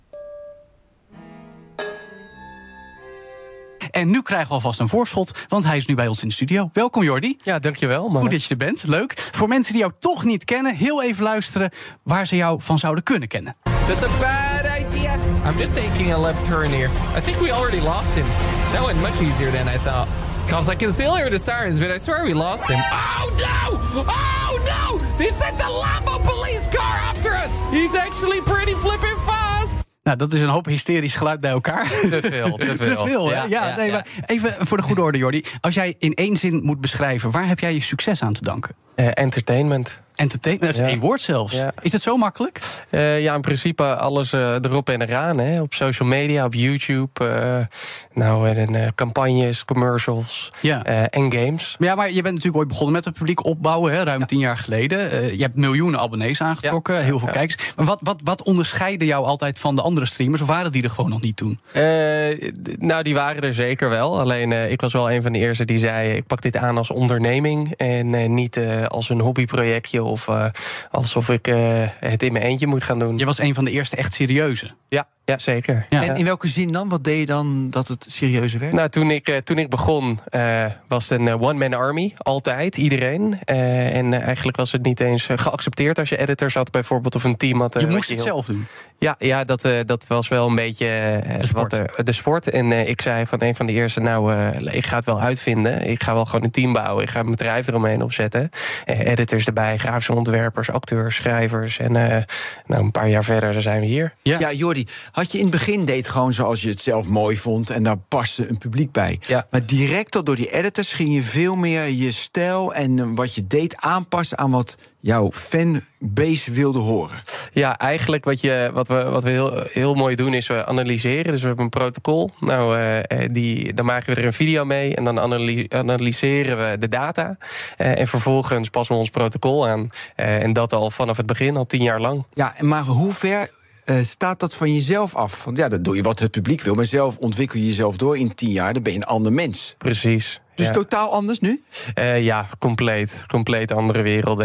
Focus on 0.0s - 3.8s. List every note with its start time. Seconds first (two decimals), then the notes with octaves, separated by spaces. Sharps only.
0.13 D5
1.12 E3 G#3 A#3
1.79 G3 A3 G#4 D5 D#5 G#6
2.30 C2 A5
2.97 F4 G4 C5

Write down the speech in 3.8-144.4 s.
En nu krijgen we alvast een voorschot, want hij is nu bij ons in de studio. Welkom Jordi. Ja, dankjewel. Maar... Goed dat je er bent, leuk. Voor mensen die jou toch niet kennen, heel even luisteren waar ze jou van zouden kunnen kennen. That's a bad idea. I'm just taking a left turn here. I think we already lost him. That went much easier than I thought. Cause I can still hear the sirens, but I swear we lost him. Oh no! Oh no! They sent the Lambo police car after us! He's actually pretty flipping fast! Nou, dat is een hoop hysterisch geluid bij elkaar. Te veel, te veel. Te veel, hè? Ja, Ja, ja, nee, ja. maar even voor de goede orde, Jordi. Als jij in één zin moet beschrijven, waar heb jij je succes aan te danken? Eh, entertainment. Entertainment, dat is Ja. één woord zelfs. Ja. Is het zo makkelijk? Eh, ja, in principe alles eh, erop en eraan. Hè. Op social media, op YouTube. nou, en campagnes, commercials Ja. en games. Ja, maar je bent natuurlijk ooit begonnen met het publiek opbouwen, hè, ruim tien jaar geleden. Je hebt miljoenen abonnees aangetrokken, heel veel kijkers. Maar wat, wat, wat onderscheidde jou altijd van de andere streamers? Of waren die er gewoon nog niet toen? Nou, die waren er zeker wel. Alleen ik was wel een van de eerste die zei: ik pak dit aan als onderneming en niet als een hobbyprojectje of eh, alsof ik eh, het in mijn eentje moet gaan doen. Je was een van de eerste echt serieuze. Ja, ja zeker. Ja. En in welke zin dan? Wat deed je dan dat het serieuzer werd? Nou, toen ik, eh, toen ik begon, eh, was het een eh, one-man army. Altijd, iedereen. Eh, en eigenlijk was het niet eens geaccepteerd als je editors had, bijvoorbeeld, of een team had. Je moest het heel- zelf doen. Ja, ja dat, eh, dat was wel een beetje De sport. Wat, de sport. En eh, ik zei van een van de eerste, nou, eh, ik ga het wel uitvinden. Ik ga wel gewoon een team bouwen. Ik ga een bedrijf eromheen opzetten. Eh, editors erbij, grafische ontwerpers, acteurs, schrijvers. En eh, nou, een paar jaar verder dan zijn we hier. Ja. Ja, Jordi, had je in het begin deed gewoon zoals je het zelf mooi vond en daar paste een publiek bij. Ja. Maar direct al door die editors ging je veel meer je stijl en eh, wat je deed aanpassen aan wat jouw fanbase wilde horen. Ja, eigenlijk wat, je, wat we, wat we heel, heel mooi doen is we analyseren. Dus we hebben een protocol. Nou, eh, eh, die, dan maken we er een video mee en dan analy- analyseren we de data. En vervolgens passen we ons protocol aan. En dat al vanaf het begin, al tien jaar lang. Ja, maar hoe ver eh, staat dat van jezelf af? Want ja, dan doe je wat het publiek wil, maar zelf ontwikkel je jezelf door in tien jaar, dan ben je een ander mens. Precies. Dus ja. totaal anders nu? Eh, ja, compleet. Compleet andere werelden.